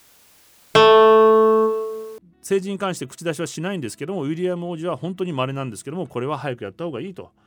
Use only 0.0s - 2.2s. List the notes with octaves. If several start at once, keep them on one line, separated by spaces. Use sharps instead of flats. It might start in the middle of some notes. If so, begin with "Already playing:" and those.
A3